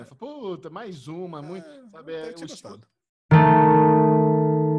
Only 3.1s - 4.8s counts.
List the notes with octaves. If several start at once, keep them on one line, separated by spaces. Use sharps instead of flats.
D#3 A3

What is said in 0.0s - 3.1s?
Né? Falou, puta, mais uma, é, muito. Sabe, é, tinha gostado.